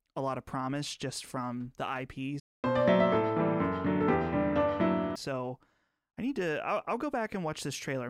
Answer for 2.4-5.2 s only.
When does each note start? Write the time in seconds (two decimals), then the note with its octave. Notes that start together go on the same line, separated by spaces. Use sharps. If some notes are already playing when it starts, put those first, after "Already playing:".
2.64 B2 C5
2.75 D5
2.87 F#3 E5
3.00 E5
3.12 A2 A4
3.36 E3 G3
3.60 F#2
3.84 D3 F#3
4.00 A4
4.08 E2 G4
4.33 D3 G3
4.56 G2 D4
4.80 F#3 E4